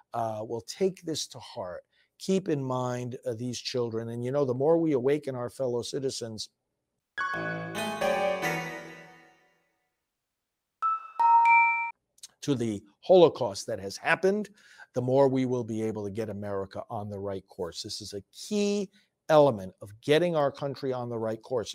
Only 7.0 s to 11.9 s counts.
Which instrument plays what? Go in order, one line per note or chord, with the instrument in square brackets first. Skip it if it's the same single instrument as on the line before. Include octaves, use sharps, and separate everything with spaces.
[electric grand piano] C#6 F#6 G#6
[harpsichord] A1
G#3 A3 G#5
[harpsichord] F#2 G#4 [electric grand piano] C#5 D5 G5
[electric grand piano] E3 B6 [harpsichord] B3 A4 A#4
[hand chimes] E6
A#5
D7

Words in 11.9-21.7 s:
to the Holocaust that has happened, the more we will be able to get America on the right course. This is a key element of getting our country on the right course.